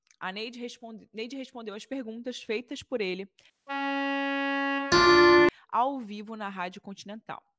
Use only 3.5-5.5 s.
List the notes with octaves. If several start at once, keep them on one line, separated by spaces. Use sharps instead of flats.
C#4
D4 F4